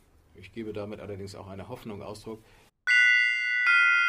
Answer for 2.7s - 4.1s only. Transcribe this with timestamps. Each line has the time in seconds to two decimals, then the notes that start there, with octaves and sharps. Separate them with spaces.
2.87 F#6 B6 C7 F7
3.66 F6 C7 D#7